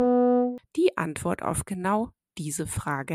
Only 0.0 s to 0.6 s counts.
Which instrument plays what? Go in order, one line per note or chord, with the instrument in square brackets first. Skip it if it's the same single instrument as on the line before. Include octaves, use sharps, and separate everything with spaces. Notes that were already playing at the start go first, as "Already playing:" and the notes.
Already playing: [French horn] B3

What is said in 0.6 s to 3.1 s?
die Antwort auf genau diese Frage